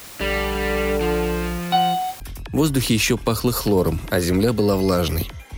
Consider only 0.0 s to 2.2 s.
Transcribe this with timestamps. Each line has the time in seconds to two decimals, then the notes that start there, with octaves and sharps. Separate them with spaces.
0.21 A#1 D3 G3
1.01 F3
1.72 F#5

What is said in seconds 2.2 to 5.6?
В воздухе еще пахло хлором, а земля была влажной.